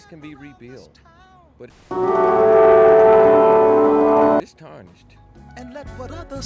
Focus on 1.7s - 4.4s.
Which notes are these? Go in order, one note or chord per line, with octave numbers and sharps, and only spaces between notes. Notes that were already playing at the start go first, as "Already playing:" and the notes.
F#3 F#4
A3 G4
F#4
A2 E4
A2 F#4
F#3 G4
F#4
A3
G4
F#3 F#4
C4 A4
B4
D3 A4
D3
F#3
C4
A3 B4
D4
A4
D3 F#5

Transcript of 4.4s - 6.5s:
it's tarnished. And let what others